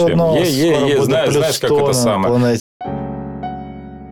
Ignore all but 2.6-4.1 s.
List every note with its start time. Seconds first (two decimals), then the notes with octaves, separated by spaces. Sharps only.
2.81 F#5
2.84 C#2 C#3 F#3 A3 G5
3.43 F#5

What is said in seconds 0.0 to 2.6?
Все одно є, є, є, знаешь, знаешь, как это самое.